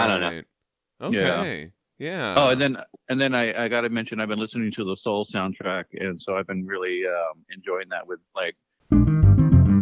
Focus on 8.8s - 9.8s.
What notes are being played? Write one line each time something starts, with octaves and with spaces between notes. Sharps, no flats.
A#1 G#3 D4
D#3
G1 G2 G3
D#3 C4
F2 C3 F3 C4
G2 G3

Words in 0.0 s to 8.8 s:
I don't know. Okay. Yeah. Oh, and then and then I, I got to mention I've been listening to the Soul soundtrack, and so I've been really um, enjoying that with like